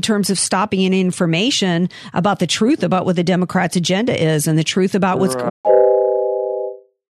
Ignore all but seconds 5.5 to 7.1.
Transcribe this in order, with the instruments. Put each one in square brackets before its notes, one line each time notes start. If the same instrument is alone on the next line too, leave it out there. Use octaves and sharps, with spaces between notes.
[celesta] G4 B4 C5 D#5 G#5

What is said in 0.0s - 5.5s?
terms of stopping any information about the truth about what the Democrats' agenda is and the truth about what's, right.